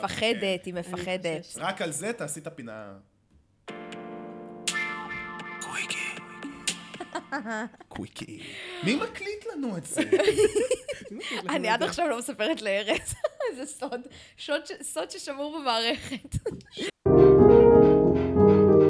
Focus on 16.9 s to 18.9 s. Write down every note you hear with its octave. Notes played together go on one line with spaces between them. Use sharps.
C2 C3 D#3 G4
F4
G4
C2 A#2 F3 G#4
A#4
A#4
C2 C3 D#3 G#4
F2 C3 F3
G2 D#3 G#4
G#4
D#3 G4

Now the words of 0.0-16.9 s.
מפחדת, היא מפחדת. רק על זה תעשי את הפינה. קוויקי. מי מקליט לנו את זה? אני עד עכשיו לא מספרת לארז. זה סוד. סוד ששמור במערכת.